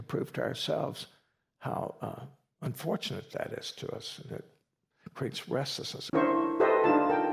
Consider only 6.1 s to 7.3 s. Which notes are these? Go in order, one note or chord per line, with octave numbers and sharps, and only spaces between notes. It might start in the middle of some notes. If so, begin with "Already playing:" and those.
C#4 D4 E4 A#4 C5 C#6
G4 A4 B4 C5 D#5 E5
D4 D#4 F4 A5
A#4 G5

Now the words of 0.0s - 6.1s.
prove to ourselves how uh, unfortunate that is to us. And it creates restlessness,